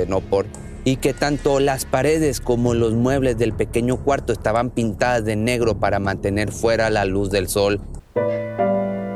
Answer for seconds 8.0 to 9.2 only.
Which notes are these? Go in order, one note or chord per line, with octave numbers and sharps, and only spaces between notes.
A2 B4 D5
G3 D5 F5